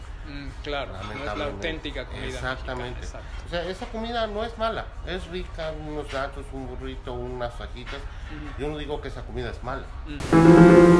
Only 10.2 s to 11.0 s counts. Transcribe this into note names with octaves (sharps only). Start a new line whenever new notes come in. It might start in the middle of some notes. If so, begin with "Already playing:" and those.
E3
F3
F3
F3